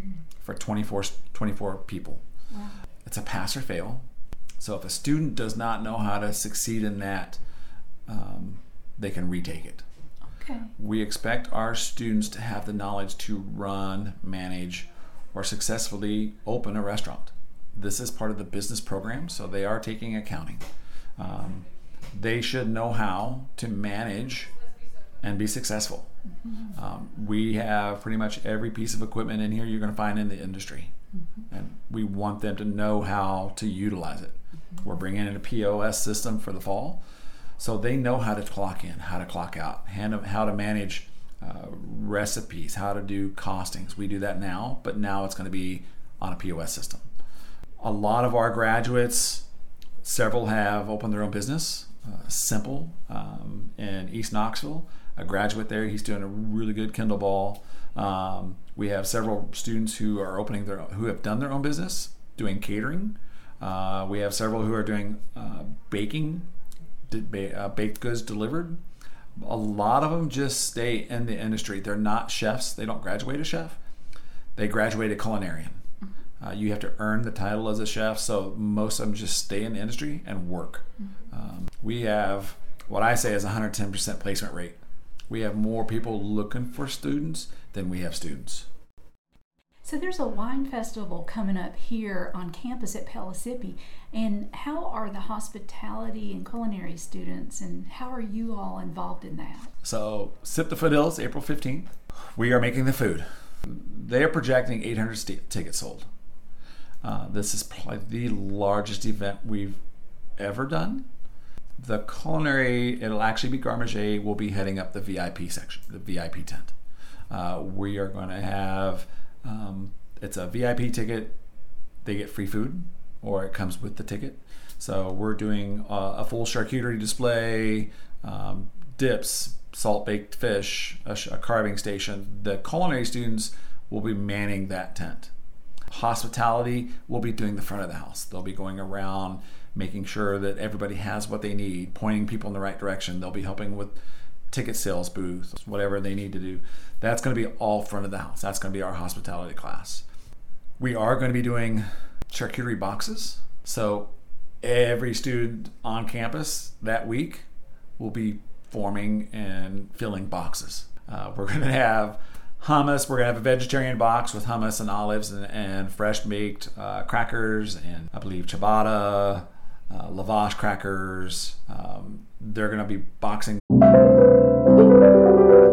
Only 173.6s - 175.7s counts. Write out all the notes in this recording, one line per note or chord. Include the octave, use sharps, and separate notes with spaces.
D2 C3 G3
E5
C5
C5
B4
C2 C3 G3 C4 C5
A4
B4
D5
G4
F#4
G4
B4